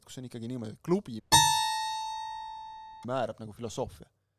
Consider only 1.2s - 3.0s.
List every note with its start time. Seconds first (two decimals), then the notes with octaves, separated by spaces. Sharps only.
1.32 A5 A#5